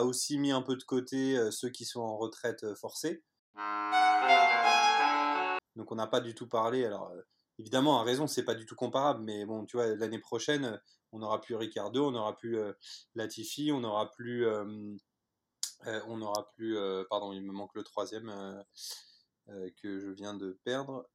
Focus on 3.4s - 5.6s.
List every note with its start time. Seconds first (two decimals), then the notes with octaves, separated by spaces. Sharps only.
3.57 G#2
3.92 F#5
4.21 C3
4.28 F5
4.35 B2
4.50 A#2
4.63 A2 G#5
4.99 D3
5.35 F#3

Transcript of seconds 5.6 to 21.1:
Donc on n'a pas du tout parlé. Alors euh, évidemment, à raison, c'est pas du tout comparable, mais bon, tu vois, l'année prochaine, euh, on n'aura plus Ricardo, on n'aura plus euh, Latifi, on n'aura plus, euh, euh, on n'aura plus, euh, pardon, il me manque le troisième euh, euh, que je viens de perdre.